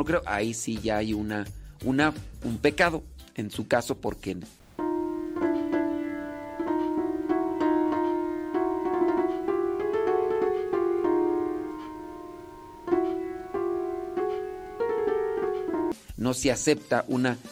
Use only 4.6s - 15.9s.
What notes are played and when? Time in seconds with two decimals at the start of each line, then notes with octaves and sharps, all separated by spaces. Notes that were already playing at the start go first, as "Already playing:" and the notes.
4.79 D#4 F4
5.36 F4
5.41 D4 E4
5.72 D4 E4
6.59 E4
6.66 D#4 F4
6.97 E4 F#4
7.29 E4 F#4
7.60 D#4 F4
7.92 D#4 F4
8.54 E4 F#4
8.85 F#4
8.93 F4
9.01 E4
9.08 D#4 F4
9.17 E4 F#4
9.48 F4 G4
9.80 G#4
9.93 A4
10.07 F#4 G#4
10.30 A4
10.42 F#4 G#4
10.73 F4 G4
11.04 D#4 F4
12.87 F4
12.91 E4 F#4
13.54 F4 G4
14.17 F#4 G#4
14.80 A#4
14.89 A4
14.98 G#4
15.07 G4 A4
15.37 G4
15.42 F#4 G#4
15.68 E4
15.73 D#4 F4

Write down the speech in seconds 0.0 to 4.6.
lo creo, ahí sí ya hay una, una, un pecado en su caso porque